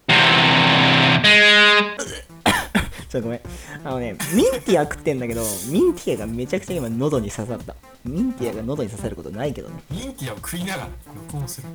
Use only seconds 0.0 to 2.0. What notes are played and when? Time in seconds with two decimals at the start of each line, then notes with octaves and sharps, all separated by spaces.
0.10 E2 C3
1.24 G#3